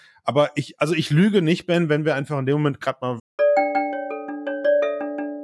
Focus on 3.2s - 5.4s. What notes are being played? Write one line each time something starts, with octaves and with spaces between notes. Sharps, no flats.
A4 D5
D4 G5
D4 G5
C#5
A4
D4
D4 C#5
C#5 D5
A4 E5
D4
D4